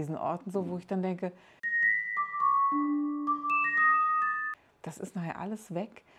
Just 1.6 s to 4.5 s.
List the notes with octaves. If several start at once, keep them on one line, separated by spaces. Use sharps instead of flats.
A#6
B6
D6
C#6
D4
D6
E7
A#6
D#6
A6